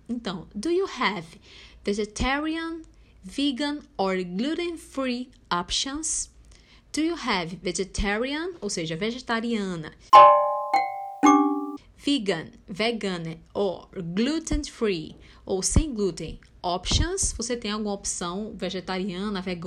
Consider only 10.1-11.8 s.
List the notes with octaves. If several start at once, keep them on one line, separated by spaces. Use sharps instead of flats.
D5 D#5 G5 G#5 A#5 C6
F#5 G5
C#4 D4 G4 D6